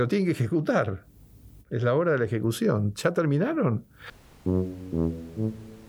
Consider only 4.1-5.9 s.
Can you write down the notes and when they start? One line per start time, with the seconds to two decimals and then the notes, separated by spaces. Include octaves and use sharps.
4.46 F#2
4.92 E2
5.37 A2